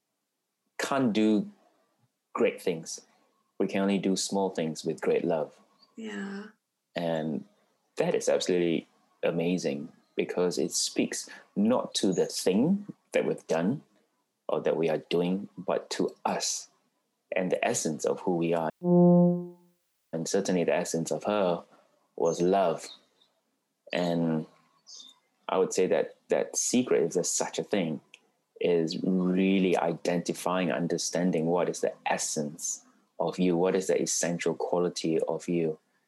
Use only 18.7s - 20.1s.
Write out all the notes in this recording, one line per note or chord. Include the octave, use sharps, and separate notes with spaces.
F3